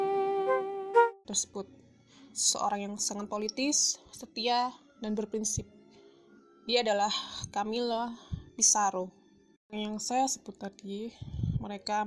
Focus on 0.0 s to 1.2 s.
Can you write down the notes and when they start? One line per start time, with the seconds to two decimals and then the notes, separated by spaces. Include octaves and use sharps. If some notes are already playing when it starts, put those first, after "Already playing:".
Already playing: G4
0.47 C5
0.94 A#4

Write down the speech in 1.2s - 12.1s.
tersebut. Seorang yang sangat politis, setia, dan berprinsip. Dia adalah Camilo Pissarro. Yang saya sebut tadi mereka